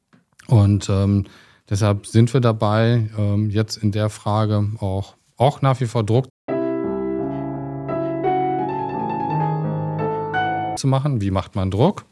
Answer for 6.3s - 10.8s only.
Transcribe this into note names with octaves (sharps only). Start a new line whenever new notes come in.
C3 E4 E5
C2
C#3
C#3
F#3 E4 E5
C#3 F#4 F#5
F#3 G#5
A5
G#5
A1 A5
G#5
A5
G#5
D#3 A5
G#4 G#5
G#2
G#1 A4 A5
E3 F#5 F#6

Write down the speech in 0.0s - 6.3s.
Und ähm, deshalb sind wir dabei, ähm, jetzt in der Frage auch, auch nach wie vor Druck